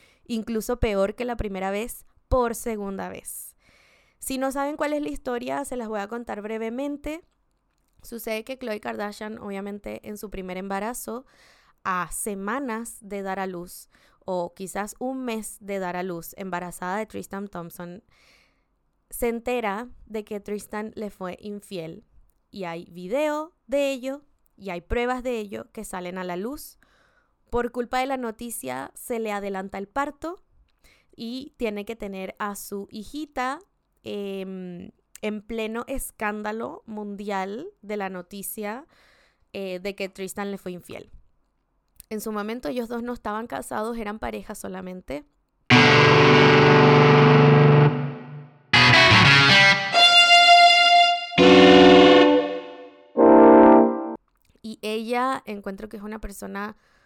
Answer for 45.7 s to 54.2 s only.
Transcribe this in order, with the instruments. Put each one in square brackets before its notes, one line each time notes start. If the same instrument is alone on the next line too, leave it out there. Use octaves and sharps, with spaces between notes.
[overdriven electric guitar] B2 D3
[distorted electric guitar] B2 G#4
E4 F#4
A2 F#3
C#3
G3
[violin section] F5
[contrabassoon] F#2 [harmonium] D4 [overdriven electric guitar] F4 F#4 [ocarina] B4
[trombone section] A#3 D4 E4 G4 A#4 C5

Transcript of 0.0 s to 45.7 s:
incluso peor que la primera vez, por segunda vez. Si no saben cuál es la historia, se las voy a contar brevemente. Sucede que Chloe Kardashian, obviamente en su primer embarazo, a semanas de dar a luz o quizás un mes de dar a luz embarazada de Tristan Thompson, se entera de que Tristan le fue infiel. Y hay video de ello y hay pruebas de ello que salen a la luz. Por culpa de la noticia se le adelanta el parto y tiene que tener a su hijita em, en pleno escándalo mundial de la noticia eh, de que Tristan le fue infiel. En su momento ellos dos no estaban casados, eran pareja solamente.